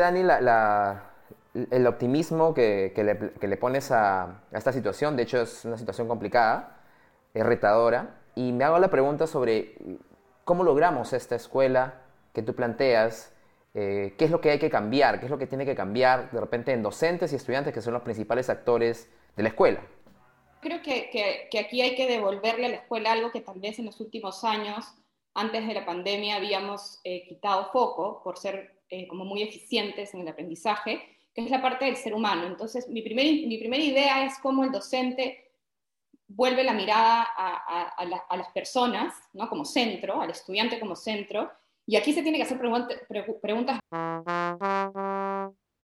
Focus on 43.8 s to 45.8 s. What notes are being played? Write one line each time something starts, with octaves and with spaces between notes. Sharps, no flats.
E3
F3
G3
G3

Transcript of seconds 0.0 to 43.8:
Dani, la el optimismo que, le, pones a, esta situación, de hecho es una situación complicada, es retadora, y me hago la pregunta sobre cómo logramos esta escuela que tú planteas, eh, qué es lo que hay que cambiar, qué es lo que tiene que cambiar de repente en docentes y estudiantes que son los principales actores de la escuela. Creo que, aquí hay que devolverle a la escuela algo que tal vez en los últimos años, antes de la pandemia, habíamos eh, quitado foco por ser eh, como muy eficientes en el aprendizaje, que es la parte del ser humano. Entonces, mi, primer, mi primera idea es cómo el docente vuelve la mirada a, las personas, ¿no? Como centro, al estudiante como centro, y aquí se tiene que hacer preguntas